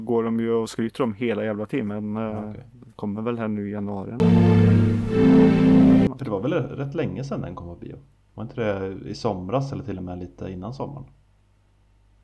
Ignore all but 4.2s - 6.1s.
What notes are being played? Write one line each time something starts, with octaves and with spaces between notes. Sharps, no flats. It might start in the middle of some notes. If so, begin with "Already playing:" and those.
Already playing: G#2 F3 A#3 A4
A2 E3 G3 C4 A4